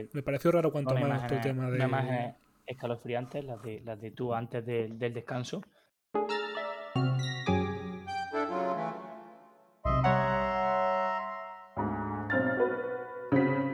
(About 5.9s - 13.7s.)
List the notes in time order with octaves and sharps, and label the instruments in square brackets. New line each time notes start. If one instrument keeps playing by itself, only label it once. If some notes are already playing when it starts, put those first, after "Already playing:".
[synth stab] A3 D4 G#4
A#5 E6 F6 A6
D5 E5
C3 C4 F#4 F6
A#6 B6
F#2 F#3 G4 G#4 G#5 D6
[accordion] G5 G6
D4 E4 A4
C#3 F#3 F4
E3 A3
[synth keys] B1 C3 [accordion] D#5 E5 C6
[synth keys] G3 C#5 F#5 [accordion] E5 A#5 C6
[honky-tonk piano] D2 G#2
B1 C4 F6 A6
F#4 B4
C#3 C4 F#4 B6